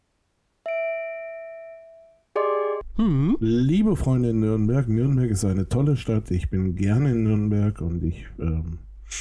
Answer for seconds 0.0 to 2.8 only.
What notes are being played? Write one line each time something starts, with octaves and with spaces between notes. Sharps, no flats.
E5 D7
G4 G#4 D5 D#5 C6 D6